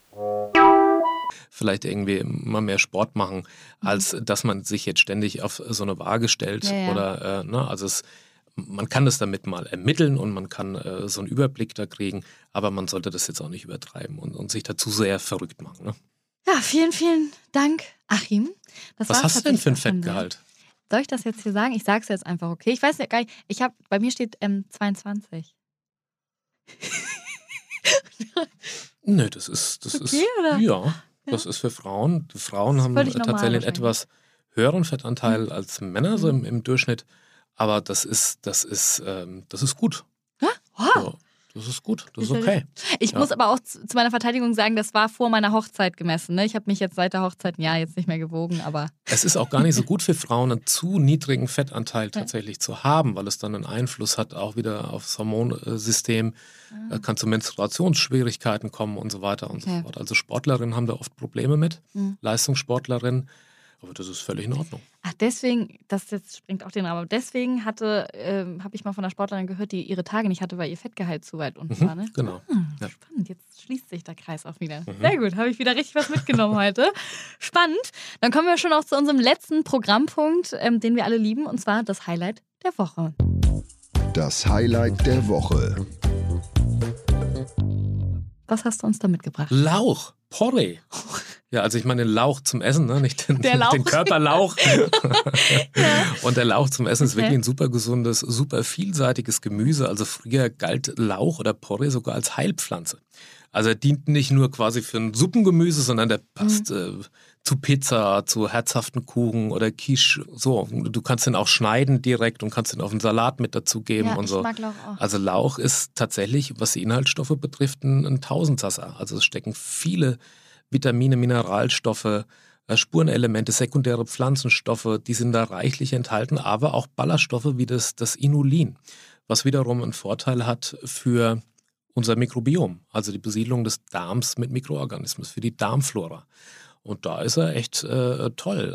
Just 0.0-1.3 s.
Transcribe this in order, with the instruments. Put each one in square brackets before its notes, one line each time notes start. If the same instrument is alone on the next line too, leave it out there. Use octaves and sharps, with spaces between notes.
[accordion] G#2
[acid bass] E4 [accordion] G4
[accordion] B5